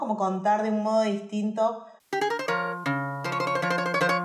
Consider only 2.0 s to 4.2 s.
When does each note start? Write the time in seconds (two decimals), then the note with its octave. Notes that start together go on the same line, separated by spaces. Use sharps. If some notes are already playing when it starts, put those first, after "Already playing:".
2.13 G4
2.21 G#4
2.30 A#4
2.39 C5
2.48 F3 A#4 C#5
2.86 C#3
3.24 F3 C5
3.32 C#5
3.40 C5
3.47 C#5
3.55 C5
3.62 F3 C#5
3.70 C5
3.78 C#5
3.86 C5
3.94 C#5
4.01 F3 C5
4.09 C#5